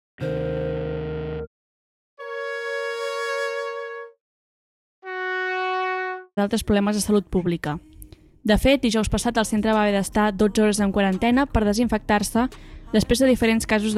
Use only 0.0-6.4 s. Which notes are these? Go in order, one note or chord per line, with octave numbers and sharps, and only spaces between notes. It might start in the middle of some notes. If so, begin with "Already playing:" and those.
D2 C3 D#3 A#4 C5
A#4 C#5
F#4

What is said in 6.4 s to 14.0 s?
d'altres problemes de salut pública. De fet, dijous passat el centre va haver d'estar 12 hores en quarantena per desinfectar-se després de diferents casos